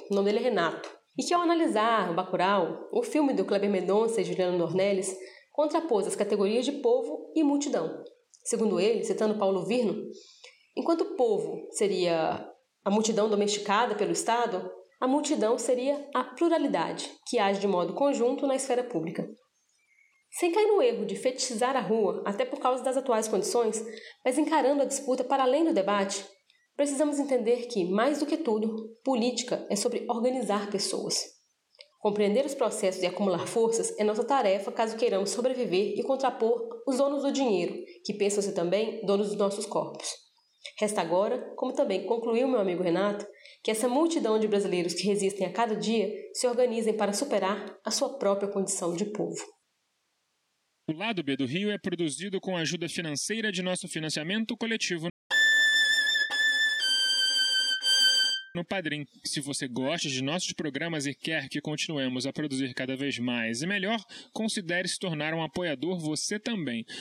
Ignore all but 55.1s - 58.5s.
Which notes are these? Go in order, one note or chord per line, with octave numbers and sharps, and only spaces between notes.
A6
A6
G6
G6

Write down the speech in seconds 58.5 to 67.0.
no Padrim. Se você gosta de nossos programas e quer que continuemos a produzir cada vez mais e melhor, considere se tornar um apoiador você também.